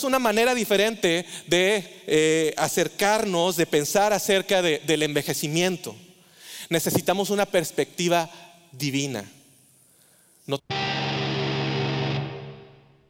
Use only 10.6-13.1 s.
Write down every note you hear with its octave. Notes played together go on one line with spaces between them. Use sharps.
C#2 G4